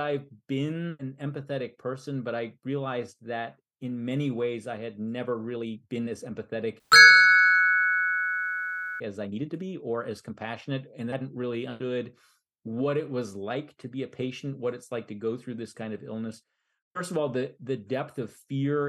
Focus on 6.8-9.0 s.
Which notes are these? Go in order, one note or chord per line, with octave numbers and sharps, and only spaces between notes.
E6 F#6 G#6 C#7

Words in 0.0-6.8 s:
I've been an empathetic person, but I realized that in many ways I had never really been as empathetic